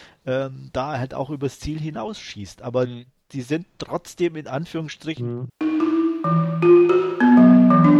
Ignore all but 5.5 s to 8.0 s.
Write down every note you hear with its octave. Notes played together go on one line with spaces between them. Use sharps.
D#4
E4
E3
F4
F#4
B3
F#3
E3
D4